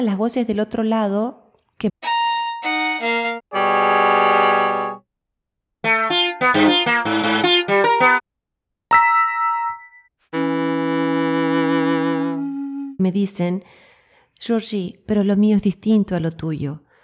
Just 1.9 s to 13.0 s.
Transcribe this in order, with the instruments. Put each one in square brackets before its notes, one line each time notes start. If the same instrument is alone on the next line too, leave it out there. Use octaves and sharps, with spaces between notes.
[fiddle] A#5
D#4 F#5
A#3 F5
[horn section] B2 G3 G#4 C#5
[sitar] A3
F4
B3
G2
F4
A#3
G#2
G#2
F4
G3
A#4
B3
[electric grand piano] A#5 E6 B6
[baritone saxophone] E3 [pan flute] C#4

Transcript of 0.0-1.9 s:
las voces del otro lado que